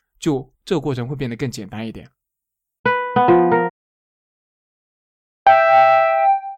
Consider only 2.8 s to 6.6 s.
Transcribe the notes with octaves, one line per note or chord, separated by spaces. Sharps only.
B4
B3
F3
A#4
E5 G5